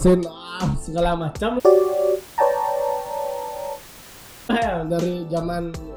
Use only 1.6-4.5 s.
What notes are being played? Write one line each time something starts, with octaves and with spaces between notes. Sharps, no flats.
F#4 G4 C#5 D5
B4 C#5 D5 G5 A5 A#5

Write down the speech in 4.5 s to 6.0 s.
lah ya dari zaman